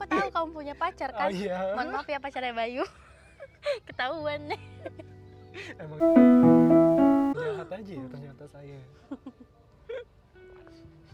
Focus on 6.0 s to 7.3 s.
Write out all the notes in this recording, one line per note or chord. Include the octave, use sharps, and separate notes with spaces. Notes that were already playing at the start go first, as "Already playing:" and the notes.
Already playing: E4
B3
E3
E4
C#4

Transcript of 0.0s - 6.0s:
tahu kamu punya pacar kan? Oh, iya. mohon maaf ya pacarnya Bayu. Ketahuan. Nih emang